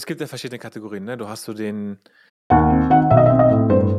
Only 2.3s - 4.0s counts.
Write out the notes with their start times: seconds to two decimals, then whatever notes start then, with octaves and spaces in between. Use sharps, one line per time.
2.50 D#2 F#5
2.70 C4
2.90 D#3 F#5
3.11 B1 E5
3.17 D#5
3.26 E5
3.30 C4
3.39 D#5
3.50 A2
3.70 G2 C5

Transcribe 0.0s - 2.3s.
es gibt ja verschiedene Kategorien, ne? Du hast so den,